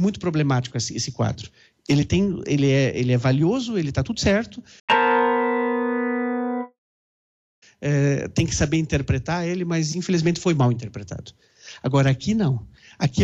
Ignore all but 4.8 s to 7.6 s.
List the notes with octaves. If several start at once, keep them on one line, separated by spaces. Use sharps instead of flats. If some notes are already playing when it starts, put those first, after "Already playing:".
B3 A#4 C5 A5 A#5